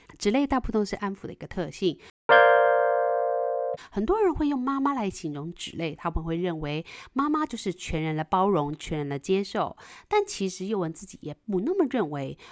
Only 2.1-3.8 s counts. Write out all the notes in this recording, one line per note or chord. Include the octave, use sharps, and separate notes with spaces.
A#4 C5 D5 F5 G6 G#6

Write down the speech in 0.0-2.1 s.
脂类大部分都是安抚的一个特性。